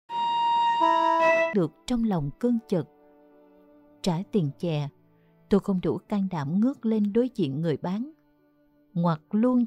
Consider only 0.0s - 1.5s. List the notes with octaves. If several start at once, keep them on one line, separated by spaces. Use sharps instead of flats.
A#5
E4
E5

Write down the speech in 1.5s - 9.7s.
được trong lòng cơn chật. Trả tiền chè, tôi không đủ can đảm ngước lên đối diện người bán. Ngoặt luôn